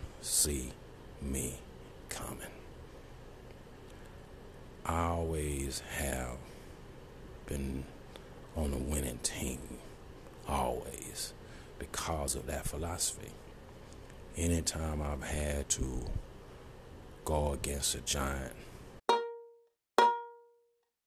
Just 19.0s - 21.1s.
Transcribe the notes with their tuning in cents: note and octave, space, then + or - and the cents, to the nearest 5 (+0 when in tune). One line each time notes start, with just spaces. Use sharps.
A#4 +5
A#4 +25